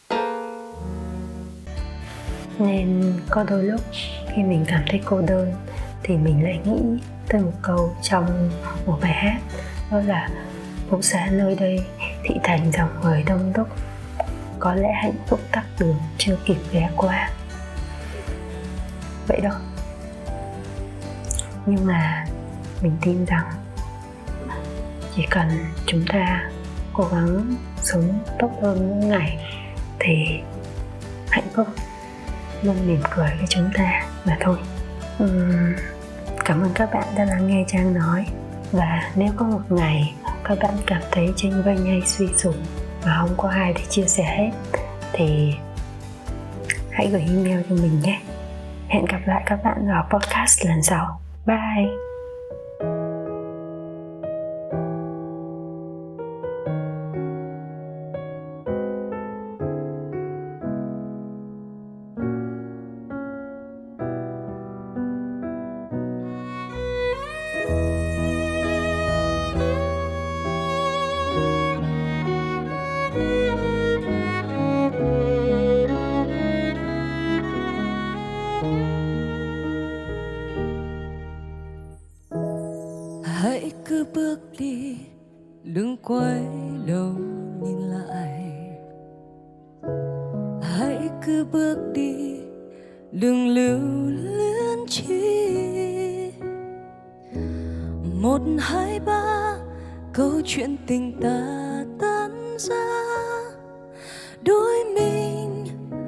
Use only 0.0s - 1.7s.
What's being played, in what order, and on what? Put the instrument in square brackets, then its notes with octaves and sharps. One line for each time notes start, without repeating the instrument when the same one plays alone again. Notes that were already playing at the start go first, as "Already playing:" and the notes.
[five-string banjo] A#3 B4 [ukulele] G#4 A4 C5
[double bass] D#2 F#3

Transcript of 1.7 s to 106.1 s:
nên có đôi lúc khi mình cảm thấy cô đơn thì mình lại nghĩ tới một câu trong một bài hát. Đó là phố xá nơi đây thị thành dòng người đông đúc. Có lẽ hạnh phúc tắc đường chưa kịp ghé qua. Vậy đó. Nhưng mà mình tin rằng chỉ cần chúng ta cố gắng sống tốt hơn mỗi ngày thì hạnh phúc luôn mỉm cười với chúng ta mà thôi. Uhm, cảm ơn các bạn đã lắng nghe trang nói. Và nếu có một ngày các bạn cảm thấy tranh vênh hay suy sụp và không có ai để chia sẻ hết thì hãy gửi email cho mình nhé. Hẹn gặp lại các bạn vào podcast lần sau. Bye! Đôi mình